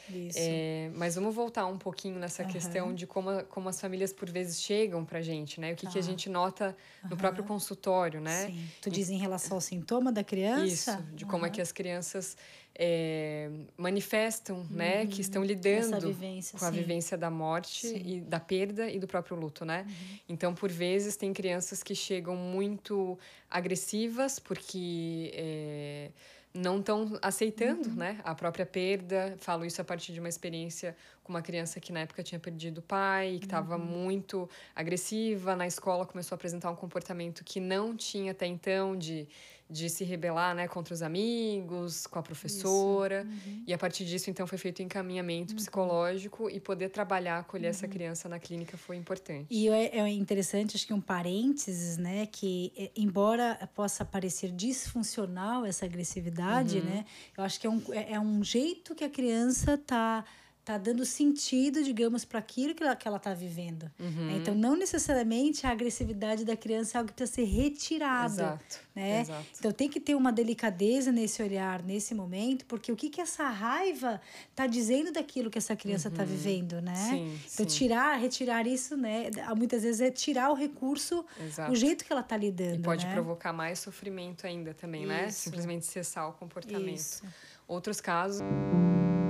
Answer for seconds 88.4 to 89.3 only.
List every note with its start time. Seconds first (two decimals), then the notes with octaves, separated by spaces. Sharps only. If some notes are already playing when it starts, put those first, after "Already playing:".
Already playing: C#2 G2
88.51 C#2
88.72 F3
88.94 C#2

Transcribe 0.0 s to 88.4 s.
Isso. É, mas vamos voltar um pouquinho nessa uhum. questão de como, como as famílias por vezes chegam para a gente, né? O que, que a tá. gente nota no uhum. próprio consultório, né? Sim. Tu diz em relação ao sintoma da criança? Isso, de como é que as crianças é, manifestam, né? Que estão lidando vivência, com a sim. vivência da morte sim. e da perda e do próprio luto, né? Uhum. Então, por vezes, tem crianças que chegam muito agressivas porque... É, não estão aceitando uhum. né, a própria perda. Falo isso a partir de uma experiência com uma criança que na época tinha perdido o pai, que estava uhum. muito agressiva. Na escola começou a apresentar um comportamento que não tinha até então de, de se rebelar né, contra os amigos, com a professora. Uhum. E a partir disso, então, foi feito o um encaminhamento uhum. psicológico e poder trabalhar, acolher essa uhum. criança na clínica foi importante. E é, é interessante, acho que um parênteses, né, que é, embora possa parecer disfuncional essa agressividade, uhum. né, eu acho que é um, é, é um jeito que a criança está tá dando sentido, digamos, para aquilo que ela, que ela tá vivendo. Uhum. Então, não necessariamente a agressividade da criança é algo que precisa ser retirado. Exato. Né? Exato. Então, tem que ter uma delicadeza nesse olhar, nesse momento, porque o que, que essa raiva tá dizendo daquilo que essa criança tá uhum. tá vivendo, né? Sim, então, sim. tirar, retirar isso, né? Muitas vezes é tirar o recurso, Exato. o jeito que ela tá lidando. E pode né? provocar mais sofrimento ainda também, né? isso. né? Simplesmente cessar o comportamento. Isso. Outros casos